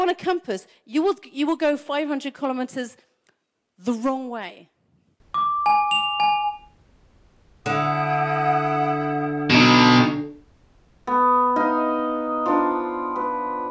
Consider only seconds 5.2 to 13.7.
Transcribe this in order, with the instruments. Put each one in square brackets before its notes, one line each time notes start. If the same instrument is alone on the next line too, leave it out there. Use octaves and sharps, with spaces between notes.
[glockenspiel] D6
G#5
F7
G#5
[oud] D3 [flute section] E4 F#5 D#6
[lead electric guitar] B2 D#4
[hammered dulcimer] B3
D#4 D#5 F5
F3 D4
B4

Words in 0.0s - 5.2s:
on a compass, you will, you will go 500 kilometers the wrong way.